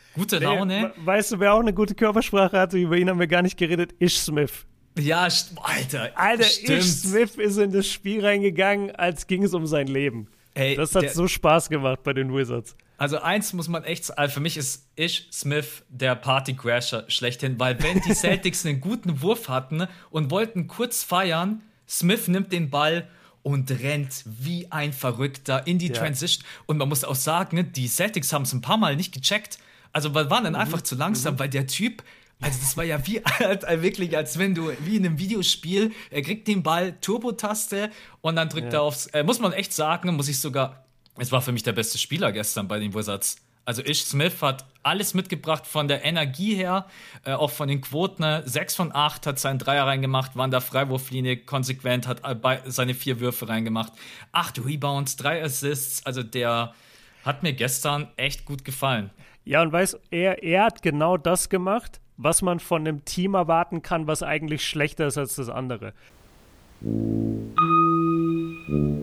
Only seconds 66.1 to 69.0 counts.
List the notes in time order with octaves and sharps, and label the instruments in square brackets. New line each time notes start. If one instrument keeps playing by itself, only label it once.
[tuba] A1
[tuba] E3 [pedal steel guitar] D#6
[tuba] D2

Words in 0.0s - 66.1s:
Gute Laune. Nee, weißt du, wer auch eine gute Körpersprache hatte? Über ihn haben wir gar nicht geredet. Ish Smith. Ja, Alter. Alter, stimmt. Ish Smith ist in das Spiel reingegangen, als ging es um sein Leben. Ey, das hat der, so Spaß gemacht bei den Wizards. Also eins muss man echt, also für mich ist Ish Smith der Partycrasher schlechthin, weil wenn die Celtics einen guten Wurf hatten und wollten kurz feiern, Smith nimmt den Ball und rennt wie ein Verrückter in die ja. Transition. Und man muss auch sagen, die Celtics haben es ein paar Mal nicht gecheckt. Also wir waren dann mhm. einfach zu langsam, mhm. weil der Typ, also das war ja wie wirklich, als wenn du wie in einem Videospiel, er kriegt den Ball, Turbo-Taste und dann drückt ja. er aufs, äh, muss man echt sagen, muss ich sogar, es war für mich der beste Spieler gestern bei den Wizards. Also Ish Smith hat alles mitgebracht von der Energie her, äh, auch von den Quoten. Ne? Sechs von acht hat seinen Dreier reingemacht, war in der Freiwurflinie konsequent, hat seine vier Würfe reingemacht. Acht Rebounds, drei Assists. Also der hat mir gestern echt gut gefallen. Ja, und weißt, er, er hat genau das gemacht, was man von einem Team erwarten kann, was eigentlich schlechter ist als das andere.